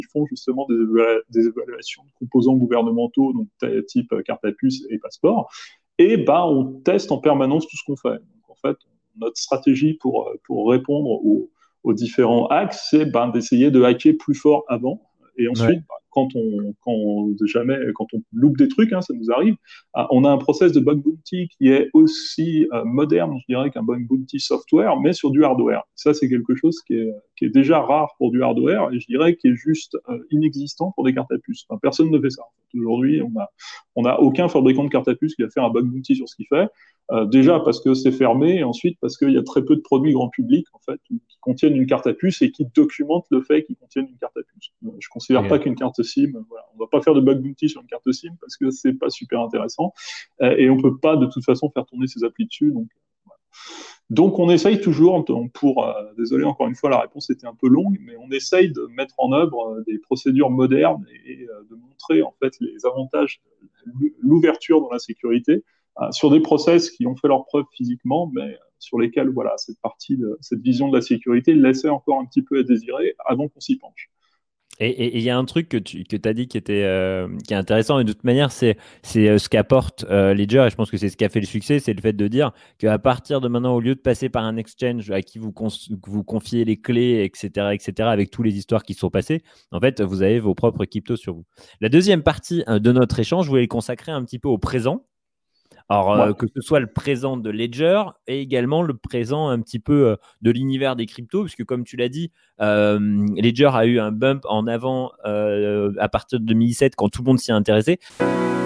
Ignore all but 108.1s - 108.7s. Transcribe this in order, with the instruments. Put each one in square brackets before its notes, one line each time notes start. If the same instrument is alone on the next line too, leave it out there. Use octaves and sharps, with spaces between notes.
[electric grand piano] B2 F#3 C#4 E4 B4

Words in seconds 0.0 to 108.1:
font justement des, évaluations de composants gouvernementaux, donc type carte à puce et passeport. Et bah, on teste en permanence tout ce qu'on fait. Donc en fait, notre stratégie pour, pour répondre aux, aux différents hacks, c'est ben, d'essayer de hacker plus fort avant. Et ensuite, ben, quand on, quand jamais, quand on loupe des trucs, hein, ça nous arrive, ah, on a un process de bug bounty qui est aussi euh, moderne, je dirais, qu'un bug bounty software, mais sur du hardware. Ça, c'est quelque chose qui est, qui est déjà rare pour du hardware et je dirais qui est juste euh, inexistant pour des cartes à puce. personne ne fait ça. Aujourd'hui, on a, on a aucun fabricant de cartes à puce qui va faire un bug bounty sur ce qu'il fait. Euh, déjà parce que c'est fermé, et ensuite parce qu'il y a très peu de produits grand public en fait qui contiennent une carte à puce et qui documentent le fait qu'ils contiennent une carte à puce. Je considère pas qu'une carte SIM, on va pas faire de bug bounty sur une carte SIM parce que c'est pas super intéressant euh, et on peut pas de toute façon faire tourner ses applis dessus. Donc, on essaye toujours, pour, désolé encore une fois, la réponse était un peu longue, mais on essaye de mettre en œuvre des procédures modernes et de montrer en fait les avantages, l'ouverture dans la sécurité, euh, sur des process qui ont fait leur preuve physiquement, mais sur lesquels voilà cette partie de cette vision de la sécurité laissait encore un petit peu à désirer avant qu'on s'y penche. Et il y a un truc que tu que as dit qui était euh, qui est intéressant et de toute manière c'est c'est euh, ce qu'apporte Ledger et je pense que c'est ce qui a fait le succès c'est le fait de dire qu'à partir de maintenant au lieu de passer par un exchange à qui vous vous confiez les clés etc etc avec toutes les histoires qui sont passées en fait vous avez vos propres cryptos sur vous. La deuxième partie de notre échange je voulais consacrer un petit peu au présent alors, euh, que ce soit le présent de Ledger et également le présent un petit peu euh, de l'univers des cryptos, puisque comme tu l'as dit, euh, Ledger a eu un bump en avant à partir de 2017 quand tout le monde s'y intéressait.